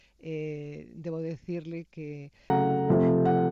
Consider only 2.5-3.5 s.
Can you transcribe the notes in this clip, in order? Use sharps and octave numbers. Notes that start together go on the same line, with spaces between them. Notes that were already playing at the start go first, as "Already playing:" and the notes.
Already playing: C#3 F#3 A3 F#5 A#5
C3 F3 A3
F#5